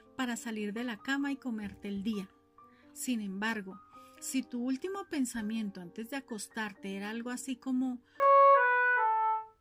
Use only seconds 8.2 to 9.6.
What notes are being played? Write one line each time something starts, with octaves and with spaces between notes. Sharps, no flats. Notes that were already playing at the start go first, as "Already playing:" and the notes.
Already playing: C#5
B4
A4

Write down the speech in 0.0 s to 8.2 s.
para salir de la cama y comerte el día. Sin embargo, si tu último pensamiento antes de acostarte era algo así como